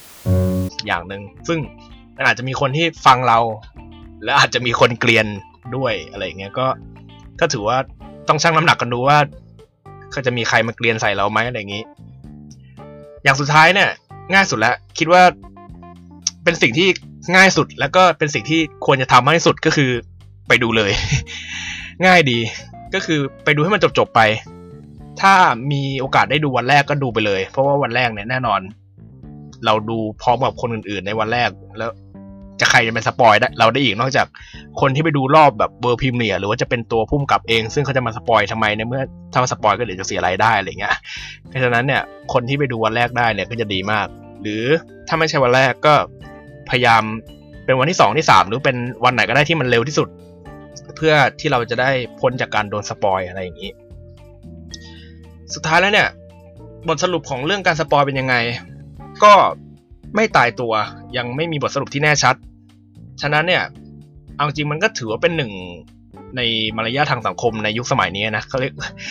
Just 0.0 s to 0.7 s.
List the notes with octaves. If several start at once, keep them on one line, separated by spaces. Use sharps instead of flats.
F#2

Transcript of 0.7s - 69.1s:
อย่างหนึ่งซึ่งมันอาจจะมีคนที่ฟังเราและอาจจะมีคนเกลียนด้วยอะไรเงี้ยก็ก็ถือว่าต้องชั่งน้ำหนักกันดูว่าก็จะมีใครมาเกลียนใส่เราไหมอะไรอย่างนี้อย่างสุดท้ายเนี่ยง่ายสุดแล้ว คิดว่าเป็นสิ่งที่ง่ายสุดแล้วก็เป็นสิ่งที่ควรจะทำมากที่สุดก็คือไปดูเลยง่ายดีก็คือไปดูให้มันจบๆไปถ้ามีโอกาสได้ดูวันแรกก็ดูไปเลย เพราะว่าวันแรกเนี่ยแน่นอนเราดูพร้อมกับคนอื่นๆ ในวันแรกแล้วจะใครจะเป็นสปอยได้เราได้อีกนอกจากคนที่ไปดูรอบแบบเบอร์พิมเนียหรือว่าจะเป็นตัวผู้กำกับเอง ซึ่งเขาจะมาสปอยทำไมในเมื่อถ้าสปอยก็เดี๋ยวจะเสียรายได้อะไรเงี้ยเพราะฉะนั้นเนี่ยคนที่ไปดูวันแรกได้เนี่ยก็จะดีมากหรือถ้าไม่ใช่วันแรกก็พยายามเป็นวันที่สองที่สามหรือเป็นวันไหนก็ได้ที่มันเร็วที่สุดเพื่อที่เราจะได้พ้นจากการโดนสปอยอะไรอย่างนี้สุดท้ายแล้วเนี่ยบทสรุปของเรื่องการสปอยเป็นยังไงก็ไม่ตายตัวยังไม่มีบทสรุปที่แน่ชัดฉะนั้นเนี่ยเอาจริงมันก็ถือว่าเป็นหนึ่งในมารยาททางสังคมในยุคสมัยนี้นะเขาเรียก